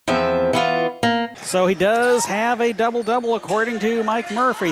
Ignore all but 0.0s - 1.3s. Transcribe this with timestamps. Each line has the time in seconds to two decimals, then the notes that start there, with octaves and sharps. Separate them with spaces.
0.08 E2 F3 C4 E5
0.53 E3 B3 F4
1.03 A#3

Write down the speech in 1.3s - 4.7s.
So he does have a double double according to Mike Murphy.